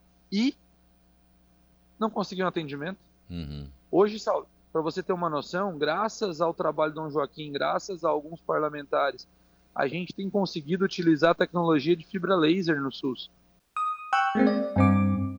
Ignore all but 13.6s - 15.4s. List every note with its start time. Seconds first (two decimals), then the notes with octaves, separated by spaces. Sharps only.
13.76 D#6
14.13 G5 C#6 E6 F#6 G6
14.35 G#3 A#3 C4
14.47 D5
14.76 G2 C4 D6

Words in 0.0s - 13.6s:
e não conseguiam atendimento. Uhum. Hoje, para você ter uma noção, graças ao trabalho do Dom Joaquim, graças a alguns parlamentares, a gente tem conseguido utilizar a tecnologia de fibra laser no SUS